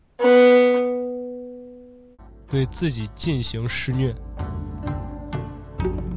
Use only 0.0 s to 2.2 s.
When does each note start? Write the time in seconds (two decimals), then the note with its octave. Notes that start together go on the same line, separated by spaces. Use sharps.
0.21 B3